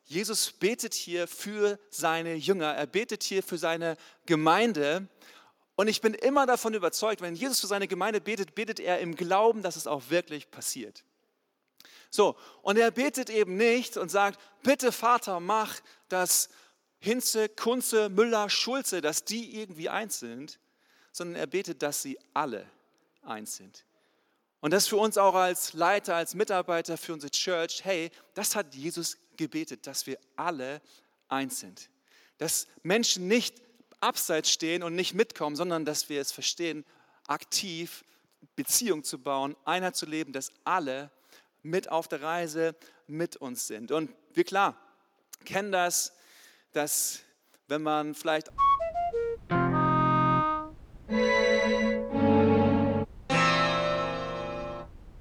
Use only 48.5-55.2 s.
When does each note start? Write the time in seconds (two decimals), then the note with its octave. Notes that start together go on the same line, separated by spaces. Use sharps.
48.58 C#6
48.80 E5
48.94 F5
49.13 A#4
49.51 C3 F3 F4
49.73 D#4
51.11 A3 B4 C#5 B6
52.13 G2 D3 A3 A#3 C#4
53.30 A#2 E3 C4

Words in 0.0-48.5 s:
Jesus betet hier für seine Jünger, er betet hier für seine Gemeinde. Und ich bin immer davon überzeugt, wenn Jesus für seine Gemeinde betet, betet er im Glauben, dass es auch wirklich passiert. So, und er betet eben nicht und sagt, bitte Vater, mach, dass Hinze, Kunze, Müller, Schulze, dass die irgendwie eins sind, sondern er betet, dass sie alle eins sind. Und das für uns auch als Leiter, als Mitarbeiter für unsere Church, hey, das hat Jesus gebetet, dass wir alle eins sind. Dass Menschen nicht abseits stehen und nicht mitkommen, sondern dass wir es verstehen, aktiv Beziehung zu bauen, Einheit zu leben, dass alle mit auf der Reise mit uns sind. Und wir klar kennen das, dass wenn man vielleicht